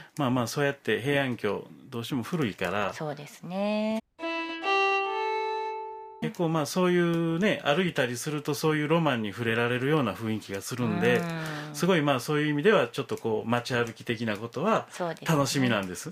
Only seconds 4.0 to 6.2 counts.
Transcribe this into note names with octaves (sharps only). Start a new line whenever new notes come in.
E4
G4
A4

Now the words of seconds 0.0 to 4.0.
まあまあそうやって平安京どうしても古いからそうですね。